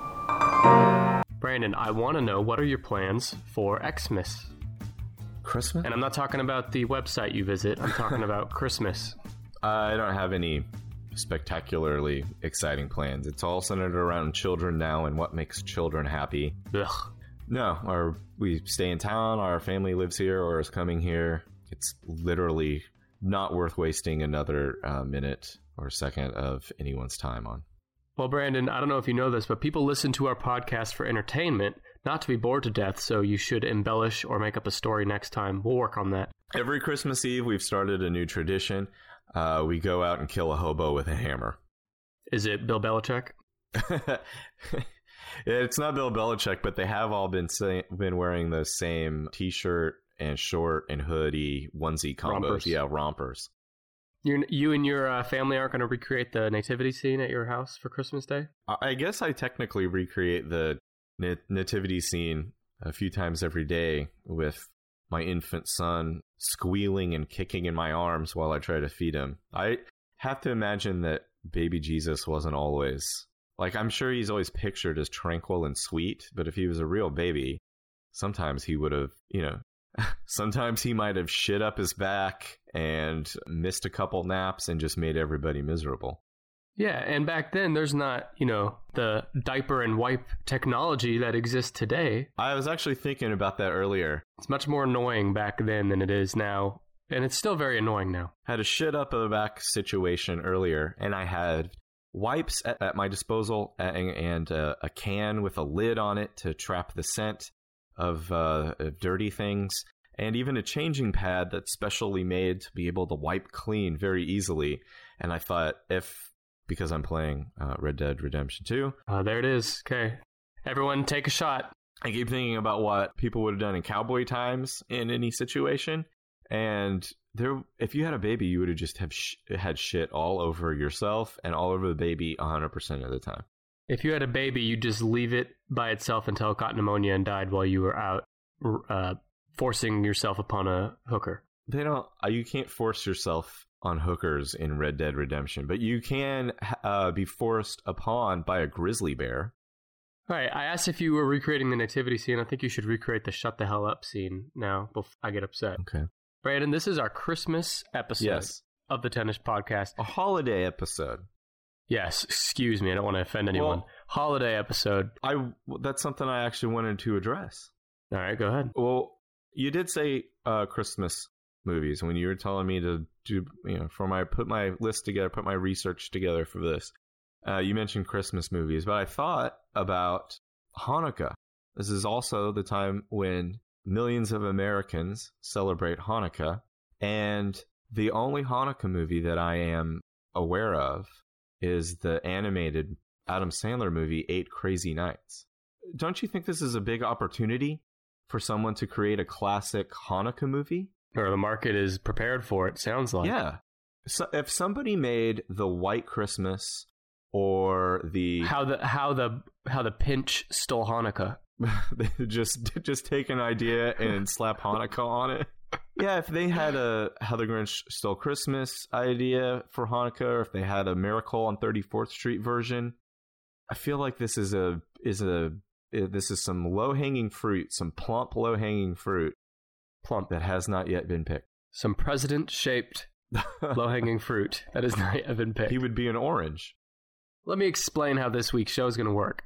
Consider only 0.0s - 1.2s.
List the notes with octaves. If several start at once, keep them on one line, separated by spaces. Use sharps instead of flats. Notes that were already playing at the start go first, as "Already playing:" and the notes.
Already playing: D6
D6
D6
C6
C3 F#3 A#3 A#5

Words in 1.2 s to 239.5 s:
Brandon, I want to know what are your plans for Xmas? Christmas? And I'm not talking about the website you visit, I'm talking about Christmas. I don't have any spectacularly exciting plans. It's all centered around children now and what makes children happy. Ugh. No, or we stay in town, our family lives here or is coming here. It's literally not worth wasting another uh, minute or second of anyone's time on. Well, Brandon, I don't know if you know this, but people listen to our podcast for entertainment, not to be bored to death, so you should embellish or make up a story next time. We'll work on that. Every Christmas Eve, we've started a new tradition. Uh, we go out and kill a hobo with a hammer. Is it Bill Belichick? it's not Bill Belichick, but they have all been say, been wearing the same T-shirt and short and hoodie onesie combos. Rompers. Yeah, rompers. you you and your uh, family aren't going to recreate the nativity scene at your house for Christmas Day? I I guess I technically recreate the nativity scene a few times every day with my infant son squealing and kicking in my arms while I try to feed him. I have to imagine that baby Jesus wasn't always like I'm sure he's always pictured as tranquil and sweet, but if he was a real baby, sometimes he would have, you know, sometimes he might have shit up his back and missed a couple naps and just made everybody miserable. Yeah, and back then there's not, you know, the diaper and wipe technology that exists today. I was actually thinking about that earlier. It's much more annoying back then than it is now, and it's still very annoying now. had a shit up of the back situation earlier, and I had wipes at, at my disposal and, and uh, a can with a lid on it to trap the scent of, uh, of dirty things, and even a changing pad that's specially made to be able to wipe clean very easily. And I thought, if because I'm playing uh, Red Dead Redemption 2, Uh, there it is. Okay, everyone, take a shot. I keep thinking about what people would have done in cowboy times in any situation. And there, if you had a baby, you would have just have sh- had shit all over yourself and all over the baby 100% of the time. If you had a baby, you just leave it by itself until it got pneumonia and died while you were out, uh, forcing yourself upon a hooker. They don't, uh, you can't force yourself on hookers in Red Dead Redemption, but you can uh, be forced upon by a grizzly bear. All right, I asked if you were recreating the nativity scene. I think you should recreate the shut the hell up scene now before I get upset. Okay. Brandon, this is our Christmas episode Yes. of the Tennis Podcast. A holiday episode. Yes, excuse me, I don't want to offend anyone. Well- Holiday episode. I, that's something I actually wanted to address. All right, go ahead. Well, you did say uh, Christmas movies when you were telling me to do, you know, for my put my list together, put my research together for this. Uh, you mentioned Christmas movies, but I thought about Hanukkah. This is also the time when millions of Americans celebrate Hanukkah, and the only Hanukkah movie that I am aware of is the animated Adam Sandler movie Eight Crazy Nights. Don't you think this is a big opportunity for someone to create a classic Hanukkah movie? Or the market is prepared for it, sounds like. Yeah. So if somebody made the White Christmas or the How the how the how the pinch stole Hanukkah. just just take an idea and slap Hanukkah on it. Yeah, if they had a How the Grinch Stole Christmas idea for Hanukkah, or if they had a Miracle on 34th Street version, I feel like this is a is a this is some low hanging fruit, some plump low hanging fruit Plump. that has not yet been picked. Some president shaped low hanging fruit that has not yet been picked. he would be an orange. Let me explain how this week's show is going to work.